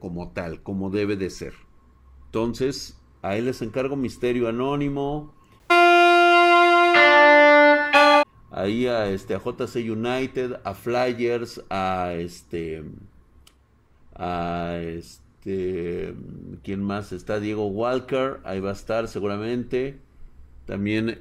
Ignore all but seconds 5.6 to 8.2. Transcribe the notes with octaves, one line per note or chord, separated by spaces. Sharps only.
F4
D4
D4 G#5